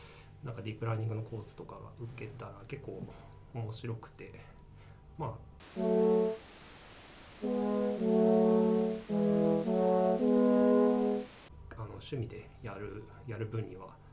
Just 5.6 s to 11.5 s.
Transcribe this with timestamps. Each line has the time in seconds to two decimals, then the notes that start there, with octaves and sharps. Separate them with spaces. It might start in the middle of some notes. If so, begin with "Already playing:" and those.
5.78 F#3 A3
7.44 G#3 B3
7.99 F#3 A3
9.10 E3 G#3
9.65 F#3 A3
10.20 G#3 B3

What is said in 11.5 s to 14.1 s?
ああの趣味でやるやる分には